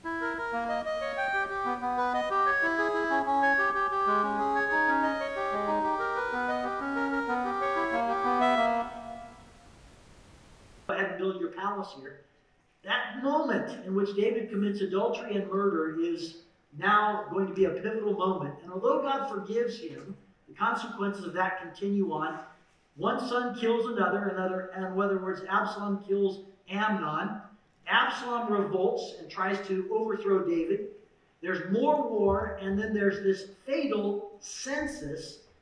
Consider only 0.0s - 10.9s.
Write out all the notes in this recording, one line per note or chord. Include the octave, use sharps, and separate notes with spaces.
E4
A#4
A#4
A#3
D#5
D#5
C#5
G5
G4
G4
B3
B3
B4
D#5
G4
C#5
E4
G#4
E4
C#4
C#4
C#5
G4
G4
G4
G#3
C#4
G#4
C#5
D#4
C#4
D#5
C#5
G4
G#3
D#4
G4
A#4
B4
B3
D#5
G4
C#4
A#4
A#4
B3
G4
C#5
E4
A#3
G4
B3
E5
A#3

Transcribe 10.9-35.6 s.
ahead and build your palace here. That moment in which David commits adultery and murder is now going to be a pivotal moment. And although God forgives him, the consequences of that continue on. One son kills another, another, and in other words, Absalom kills Amnon. Absalom revolts and tries to overthrow David. There's more war, and then there's this fatal census